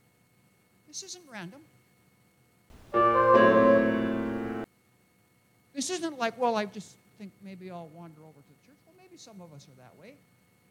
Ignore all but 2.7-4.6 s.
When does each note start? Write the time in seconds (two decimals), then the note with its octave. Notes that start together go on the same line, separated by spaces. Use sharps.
2.94 A#2 D5
3.14 C5
3.34 F#3 A3 C4 E4 C#5
3.54 C#5